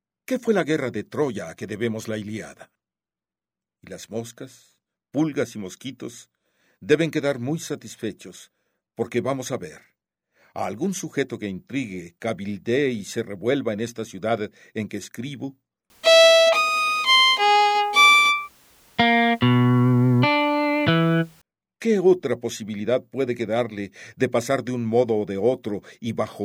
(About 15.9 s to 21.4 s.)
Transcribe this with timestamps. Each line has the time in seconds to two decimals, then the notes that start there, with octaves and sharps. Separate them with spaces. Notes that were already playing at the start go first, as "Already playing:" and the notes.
16.04 E5
16.55 D#6
17.06 C6
17.38 G#4
17.95 D6
18.99 A#3
19.42 B2
20.23 D4
20.88 E3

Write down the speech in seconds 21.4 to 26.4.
¿qué otra posibilidad puede quedarle de pasar de un modo o de otro y bajo